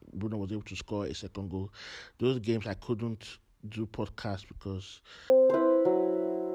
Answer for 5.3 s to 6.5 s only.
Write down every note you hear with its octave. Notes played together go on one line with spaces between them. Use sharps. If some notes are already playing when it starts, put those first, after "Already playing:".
Already playing: C4
E4 B4 C5
F#3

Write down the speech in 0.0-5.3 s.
Bruno was able to score a second goal. Those games I couldn't do podcast because